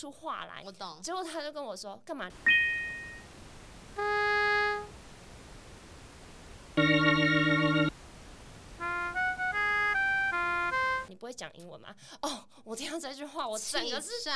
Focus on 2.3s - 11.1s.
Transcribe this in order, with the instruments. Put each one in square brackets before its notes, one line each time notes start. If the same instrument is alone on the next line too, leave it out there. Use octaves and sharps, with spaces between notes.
[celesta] A#6 D#7 G7
[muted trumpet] G#4
[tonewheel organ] D#3 D4 C#6 F6 A#6
[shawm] F4
F#5
F#5
G#4
G5
F4
C5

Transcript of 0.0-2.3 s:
出话来，我懂。结果他就跟我说：“干嘛？